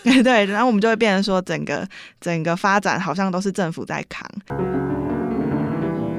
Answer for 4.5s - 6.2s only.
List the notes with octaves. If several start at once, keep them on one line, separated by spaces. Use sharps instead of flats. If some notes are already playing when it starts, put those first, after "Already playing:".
Already playing: C#2
F#3
C#3
D2 D4
D2 A#3
F#3 A#3
A3
C#3
D#3
D2 D3
D#3
D2 E3
E3 G3
A#2